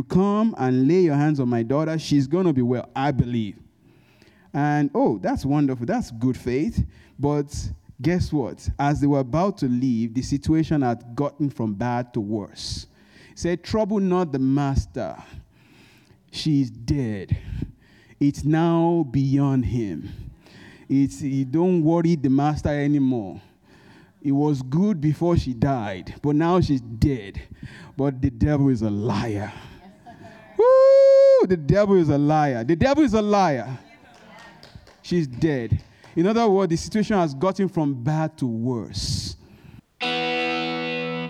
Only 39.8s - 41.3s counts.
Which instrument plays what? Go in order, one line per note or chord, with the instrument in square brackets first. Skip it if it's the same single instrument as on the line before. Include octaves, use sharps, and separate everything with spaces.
[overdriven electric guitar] E3 B3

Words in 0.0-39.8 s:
come and lay your hands on my daughter, she's going to be well, I believe. And oh, that's wonderful. That's good faith. But guess what? As they were about to leave, the situation had gotten from bad to worse. Said, Trouble not the master. She's dead. It's now beyond him. It's, you don't worry the master anymore. It was good before she died, but now she's dead. But the devil is a liar. Woo! The devil is a liar. The devil is a liar. She's dead. In other words, the situation has gotten from bad to worse.